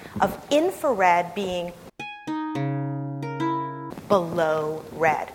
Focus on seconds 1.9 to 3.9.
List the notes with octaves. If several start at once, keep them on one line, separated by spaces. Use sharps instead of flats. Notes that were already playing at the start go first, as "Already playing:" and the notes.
G#5
D#4
C#3
A#4
E4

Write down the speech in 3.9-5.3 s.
below red.